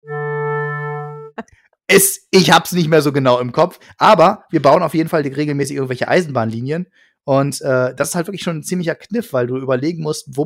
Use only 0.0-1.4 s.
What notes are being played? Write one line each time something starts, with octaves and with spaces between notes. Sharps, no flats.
D3 A4